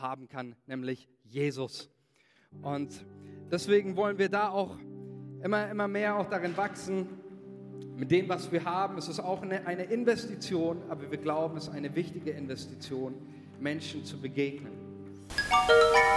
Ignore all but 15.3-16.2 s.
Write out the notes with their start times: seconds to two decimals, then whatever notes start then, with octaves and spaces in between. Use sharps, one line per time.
15.38 G#6
15.51 F#5 A#5 D6
15.69 A#4 D#5 F6
15.81 E6
15.94 G5 B5 A6 A#6 C#7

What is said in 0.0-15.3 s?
haben kann, nämlich Jesus. Und deswegen wollen wir da auch immer, immer mehr auch darin wachsen, mit dem, was wir haben. Es ist auch eine, eine Investition, aber wir glauben, es ist eine wichtige Investition, Menschen zu begegnen.